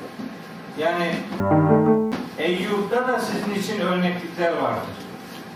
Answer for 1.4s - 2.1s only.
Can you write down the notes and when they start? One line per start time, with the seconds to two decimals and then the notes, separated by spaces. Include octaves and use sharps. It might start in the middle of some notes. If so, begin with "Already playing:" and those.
Already playing: G2
1.51 D#3
1.69 A3
1.86 A3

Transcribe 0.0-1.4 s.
Yani